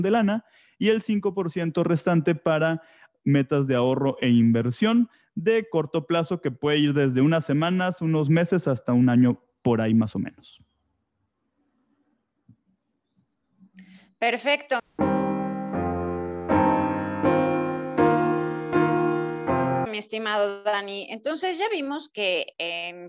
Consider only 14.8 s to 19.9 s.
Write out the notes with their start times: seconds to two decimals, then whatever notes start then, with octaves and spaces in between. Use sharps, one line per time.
14.99 D#3 G3 C4
15.73 F2 F3 C4 F4
16.49 G2 D#3 C4 D#4
17.23 D#3 C4 F4
17.98 D#3 A#3 F4
18.73 D#3 A#3 F4
19.47 C3 F3 C4 F4